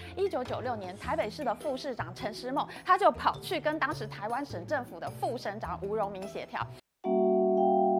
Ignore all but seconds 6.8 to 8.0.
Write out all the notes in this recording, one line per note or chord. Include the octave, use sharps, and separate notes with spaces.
G3 A#3 C#4 F#4 E5 F#5
F5 G5